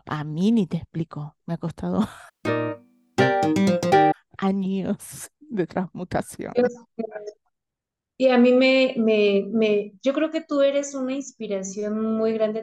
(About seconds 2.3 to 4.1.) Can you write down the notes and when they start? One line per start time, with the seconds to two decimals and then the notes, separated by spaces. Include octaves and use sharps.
2.45 A#2 D#4 A#4 D5
3.18 C3 G4 A#4 D5 G5
3.43 D#3
3.56 G3
3.67 F3
3.83 F3
3.92 D#3 G4 A#4 D5 G5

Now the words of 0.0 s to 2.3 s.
A mí ni te explico, me ha costado